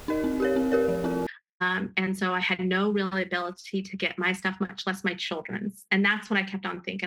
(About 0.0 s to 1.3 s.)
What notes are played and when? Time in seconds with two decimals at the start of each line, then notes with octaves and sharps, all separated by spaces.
0.08 D#4 A#4 D#5
0.24 C4
0.40 G4 A#4 C#5
0.56 C4
0.72 G4 A#4 C#5
0.88 F3
1.04 C4 F4 A#4